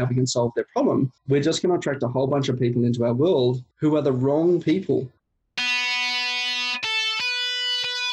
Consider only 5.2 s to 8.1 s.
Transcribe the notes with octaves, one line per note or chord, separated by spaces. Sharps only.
B3
A4
B4
B4